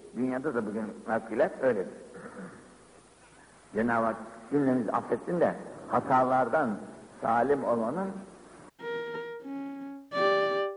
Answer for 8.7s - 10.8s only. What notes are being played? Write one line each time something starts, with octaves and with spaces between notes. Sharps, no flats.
A#4
C#4
G4 D5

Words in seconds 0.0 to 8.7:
Dünyada da bugün mevkiler öyledir. Cenab-ı Hak cümlemizi affetsin de hatalardan salim olmanın